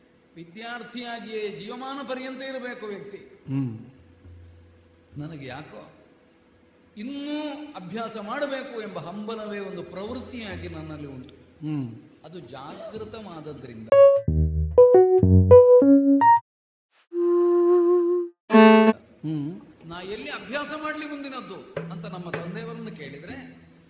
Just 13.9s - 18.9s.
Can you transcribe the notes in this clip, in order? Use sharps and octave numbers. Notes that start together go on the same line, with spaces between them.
C#5
D#2
B4
F#4
F#2
B4
C#4
A#5
F4
A3 G#4